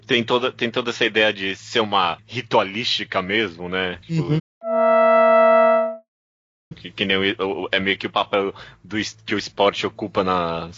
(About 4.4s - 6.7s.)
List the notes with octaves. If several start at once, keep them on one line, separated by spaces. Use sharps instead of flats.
A#3 E5